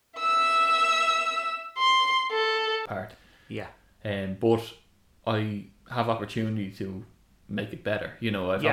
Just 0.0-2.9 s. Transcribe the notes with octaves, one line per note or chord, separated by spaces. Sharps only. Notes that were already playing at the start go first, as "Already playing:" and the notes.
E5 E6
C6
A4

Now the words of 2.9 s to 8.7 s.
part. yeah, Um, but I have opportunity to make it better. You know, I have Yeah.